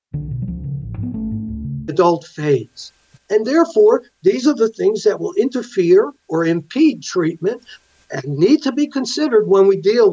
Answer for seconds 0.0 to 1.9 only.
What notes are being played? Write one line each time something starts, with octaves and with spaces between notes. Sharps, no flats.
B1 D3
B2
F#3
C#2 F3
C#3
A1
G#2
B3
G#1 A3 C#4
G#2
C#2
C#3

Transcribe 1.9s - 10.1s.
adult phase. And therefore, these are the things that will interfere or impede treatment and need to be considered when we deal